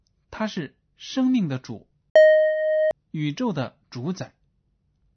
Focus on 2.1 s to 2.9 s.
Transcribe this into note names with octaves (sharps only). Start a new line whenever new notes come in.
D#5